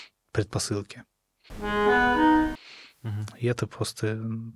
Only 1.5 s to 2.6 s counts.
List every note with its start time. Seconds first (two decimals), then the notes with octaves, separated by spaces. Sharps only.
1.59 G#3
1.87 B3
2.15 D#4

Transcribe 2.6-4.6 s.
Угу. И это просто